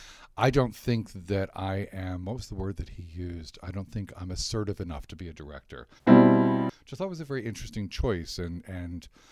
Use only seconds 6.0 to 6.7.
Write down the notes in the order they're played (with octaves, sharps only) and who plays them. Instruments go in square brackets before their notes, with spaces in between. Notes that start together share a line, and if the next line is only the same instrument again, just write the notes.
[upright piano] B2 G3 C4 E4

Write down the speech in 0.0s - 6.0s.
"I don't think that I am." What was the word that he used? I don't think I'm assertive enough to be a director.